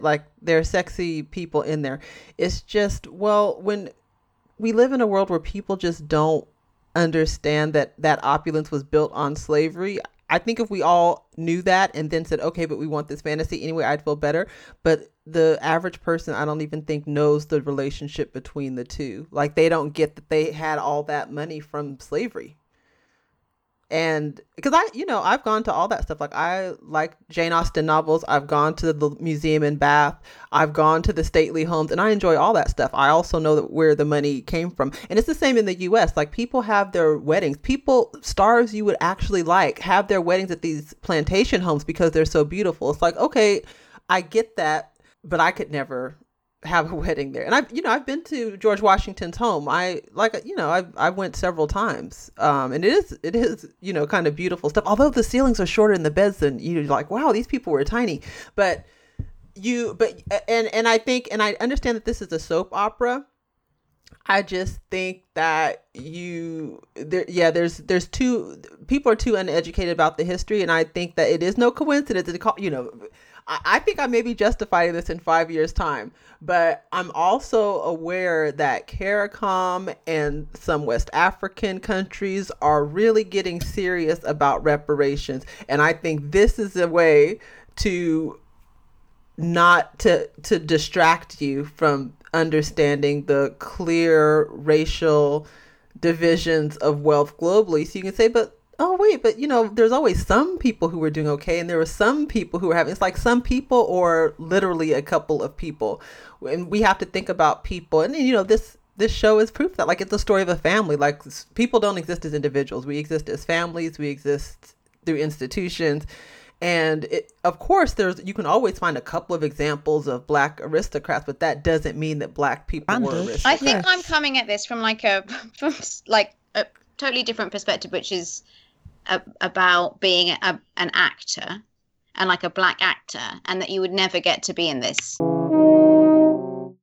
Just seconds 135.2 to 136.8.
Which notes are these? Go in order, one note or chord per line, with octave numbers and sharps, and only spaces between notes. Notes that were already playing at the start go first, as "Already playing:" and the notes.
Already playing: C#3 E3
C3 D#3 F#3 D#4
C3 F#3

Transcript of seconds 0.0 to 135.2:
Like there are sexy people in there. It's just well, when we live in a world where people just don't understand that that opulence was built on slavery. I think if we all knew that and then said, okay, but we want this fantasy anyway, I'd feel better. But the average person, I don't even think knows the relationship between the two. Like they don't get that they had all that money from slavery and because I, you know, I've gone to all that stuff. Like I like Jane Austen novels. I've gone to the museum in Bath. I've gone to the stately homes, and I enjoy all that stuff. I also know that where the money came from, and it's the same in the U.S. Like people have their weddings. People, stars you would actually like, have their weddings at these plantation homes because they're so beautiful. It's like okay, I get that, but I could never have a wedding there. And I, you know, I've been to George Washington's home. I like, you know, I I went several times. Um, and it is it is you know kind of beautiful stuff. Although the ceilings are shorter in the beds than you like. Wow, these people were tiny, but you but and and I think and I understand that this is a soap opera. I just think that you there yeah there's there's two people are too uneducated about the history and I think that it is no coincidence call you know I, think I may be justifying this in five years' time, but I'm also aware that CARICOM and some West African countries are really getting serious about reparations. And I think this is a way to not to to distract you from understanding the clear racial divisions of wealth globally. So you can say, but oh wait but you know there's always some people who were doing okay and there were some people who were having it's like some people or literally a couple of people. And we have to think about people. And you know this this show is proof that. Like it's the story of a family. Like people don't exist as individuals. We exist as families. We exist through institutions. And it, of course there's you can always find a couple of examples of black aristocrats but that doesn't mean that black people were aristocrats. i think i'm coming at this from like a from like a totally different perspective which is a, about being a, an actor and like a black actor, and that you would never get to be in this